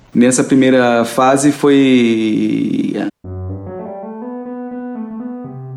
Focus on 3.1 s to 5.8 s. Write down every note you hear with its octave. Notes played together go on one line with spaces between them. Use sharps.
F#2
G2
F#3
A3
G3
A3
B3
B3
B3
A3
A3
B3
C3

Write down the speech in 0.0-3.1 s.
Nessa primeira fase foi